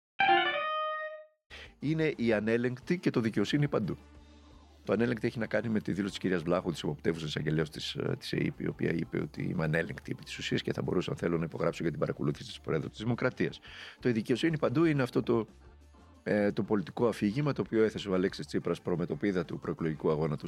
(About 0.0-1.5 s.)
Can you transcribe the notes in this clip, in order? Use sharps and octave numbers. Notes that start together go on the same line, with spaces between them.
G5
F4
F#5
D5
D#5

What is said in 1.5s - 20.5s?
είναι Η Ανέλεγκτη και το Δικαιοσύνη Παντού. Το ανέλεγκτη έχει να κάνει με τη δήλωση της κυρίας Βλάχου, της υποπτεύουσα εισαγγελέα της της ΕΕΠ, η οποία είπε ότι είμαι ανέλεγκτη επί της ουσίας και θα μπορούσα, αν θέλω, να υπογράψω για την παρακολούθηση της Προέδρου της Δημοκρατίας. Το η δικαιοσύνη παντού είναι αυτό το, ε, το πολιτικό αφήγημα το οποίο έθεσε ο Αλέξης Τσίπρας προμετωπίδα του προεκλογικού αγώνα του